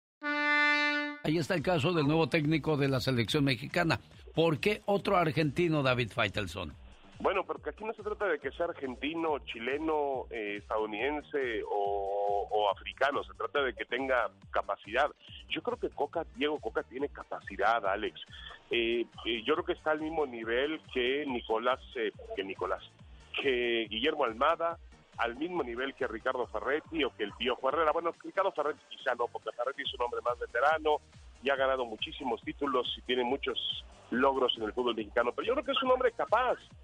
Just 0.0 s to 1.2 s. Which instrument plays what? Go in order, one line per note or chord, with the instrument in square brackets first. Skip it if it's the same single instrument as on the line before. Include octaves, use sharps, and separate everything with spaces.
[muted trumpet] D4